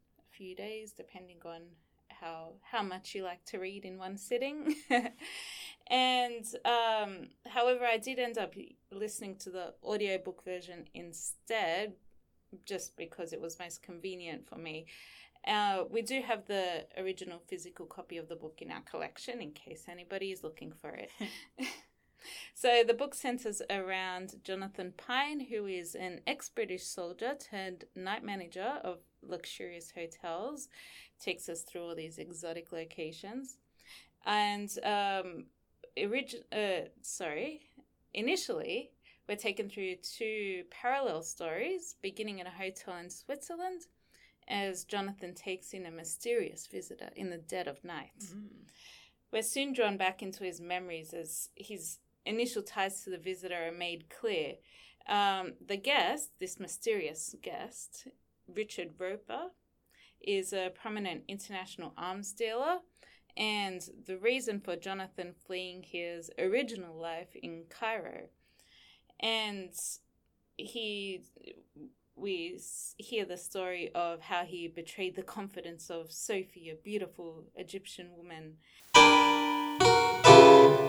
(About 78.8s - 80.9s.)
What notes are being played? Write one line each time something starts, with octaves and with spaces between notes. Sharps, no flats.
D4 A#4 G5 G#5 B5
F#4 A#4
C#3 F4 G4 A4 B4 E5